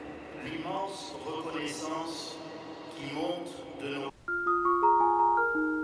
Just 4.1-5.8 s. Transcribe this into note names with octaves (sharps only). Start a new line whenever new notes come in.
F4 F6
F4 D#6
F4 C#6
G#4 A#5
F4 G#5
G#4 A#5
A#4 F6
D#4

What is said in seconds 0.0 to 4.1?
l'immense reconnaissance qui monte de nos